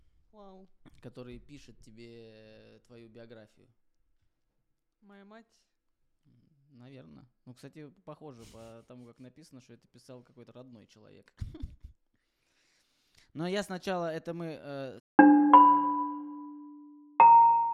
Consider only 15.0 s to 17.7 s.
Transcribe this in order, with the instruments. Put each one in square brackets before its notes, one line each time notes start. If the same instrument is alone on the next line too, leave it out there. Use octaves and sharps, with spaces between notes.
[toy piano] D4
B5
A#5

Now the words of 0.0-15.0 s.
Вау. который пишет тебе твою биографию. Моя мать. Наверное. Ну, кстати, похоже по тому, как написано, что это писал какой-то родной человек. Но я сначала, это мы... э,